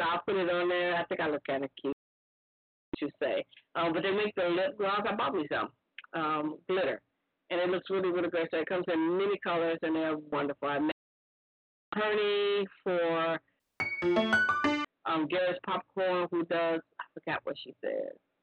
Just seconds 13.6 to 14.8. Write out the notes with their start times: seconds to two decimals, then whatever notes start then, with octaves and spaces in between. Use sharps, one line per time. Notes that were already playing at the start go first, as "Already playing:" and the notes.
13.80 C#7
14.02 F3
14.16 A3
14.33 F#6
14.49 D6
14.64 D4